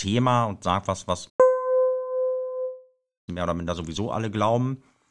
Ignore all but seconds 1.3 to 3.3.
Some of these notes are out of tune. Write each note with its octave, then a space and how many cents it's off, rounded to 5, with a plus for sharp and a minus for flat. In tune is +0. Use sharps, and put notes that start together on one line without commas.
C5 -35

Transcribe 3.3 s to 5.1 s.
mehr oder minder sowieso alle glauben.